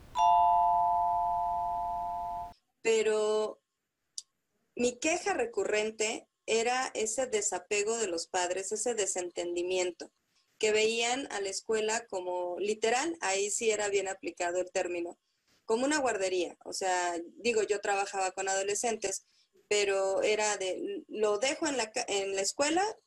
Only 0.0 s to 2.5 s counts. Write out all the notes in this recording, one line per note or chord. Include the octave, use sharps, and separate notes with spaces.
F5 A5 B5